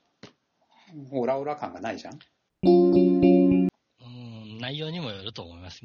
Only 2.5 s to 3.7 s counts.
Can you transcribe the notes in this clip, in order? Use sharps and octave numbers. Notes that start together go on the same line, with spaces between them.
F#3 C#4 F4
F#3 C#4 F4
F#3 C#4 F4
F#3